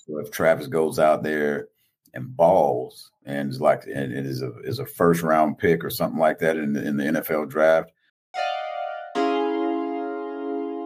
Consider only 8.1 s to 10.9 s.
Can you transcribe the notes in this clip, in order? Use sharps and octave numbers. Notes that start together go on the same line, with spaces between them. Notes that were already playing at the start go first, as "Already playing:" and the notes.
D5 D#5 F5 F#5
C#4 E4 G#4 F5 A#5 C6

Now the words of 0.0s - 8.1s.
So if Travis goes out there and balls and is like, and it is a, is a first round pick or something like that in the, in the NFL draft,